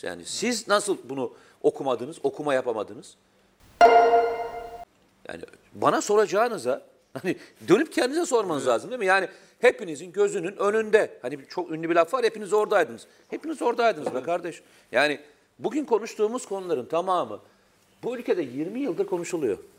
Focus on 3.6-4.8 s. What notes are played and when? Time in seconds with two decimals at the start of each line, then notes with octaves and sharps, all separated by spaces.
3.81 A#4 F5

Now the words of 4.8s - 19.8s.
Yani bana soracağınıza hani dönüp kendinize sormanız lazım değil mi? Yani hepinizin gözünün önünde. Hani çok ünlü bir laf var. Hepiniz oradaydınız. Hepiniz oradaydınız be kardeş. Yani bugün konuştuğumuz konuların tamamı bu ülkede 20 yıldır konuşuluyor.